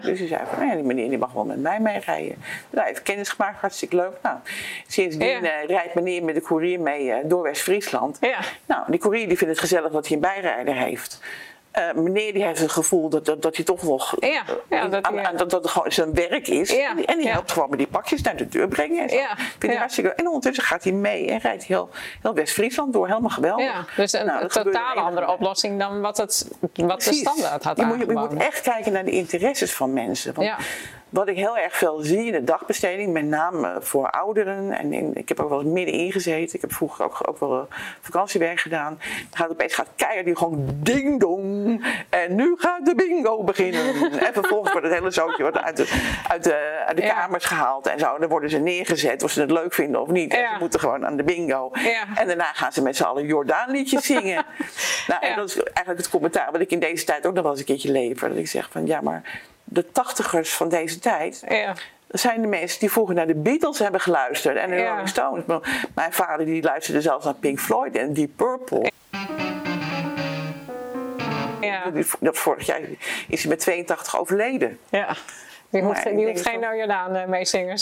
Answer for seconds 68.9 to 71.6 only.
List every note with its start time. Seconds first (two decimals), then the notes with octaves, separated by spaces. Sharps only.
69.14 G3
69.29 D#4
69.39 F#3 D4
69.66 F3 D4
69.81 D#3
69.92 E3 C#4
70.04 D4
70.17 D#3 C#4
70.68 B3
70.94 C4
71.19 D3 A#3
71.27 A3
71.31 D3
71.35 C#3 A#3
71.45 A3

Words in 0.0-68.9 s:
Dus die zei van, nou ja, die meneer die mag wel met mij meerijden. Nou, even kennis gemaakt, hartstikke leuk. Nou, sindsdien eh, rijdt meneer met de courier mee eh, door West-Friesland. Ja. Nou, die courier die vindt het gezellig dat hij een bijrijder heeft. Eh, meneer die heeft het gevoel dat, dat, dat hij toch nog Ja, ja, dat aan- aan- dat, dat gewoon zijn werk is. Ja, En die, en die ja. helpt gewoon met die pakjes naar de deur brengen. En, zo. Ja. hartstikke, en ondertussen gaat hij mee en rijdt heel, heel West-Friesland door. Helemaal geweldig. Ja, dus een Nou, totaal één andere oplossing dan wat, het, wat de standaard had je moet, je, moet echt kijken naar de interesses van mensen. Want Ja. Wat ik heel erg veel zie in de dagbesteding, met name voor ouderen. En in- ik heb ook wel eens middenin gezeten. Ik heb vroeger ook, ook wel eh, vakantiewerk gedaan. Dan gaat opeens gaat keihard die gewoon ding dong. En nu gaat de bingo beginnen. en vervolgens wordt het hele zootje wordt uit de, uit de, uit de Ja. kamers gehaald. En zo. Dan worden ze neergezet of ze het leuk vinden of niet. En Ja. ze moeten gewoon aan de bingo. Ja. En daarna gaan ze met z'n allen Jordaanliedjes zingen. nou, en dat is eigenlijk het commentaar wat ik in deze tijd ook nog wel eens een keertje lever. Dat ik zeg van ja, maar de tachtigers van deze tijd. Ja. Dat zijn de mensen die vroeger naar de Beatles hebben geluisterd en de Ja. Rolling Stones. Mijn vader die luisterde zelfs naar Pink Floyd en Deep Purple.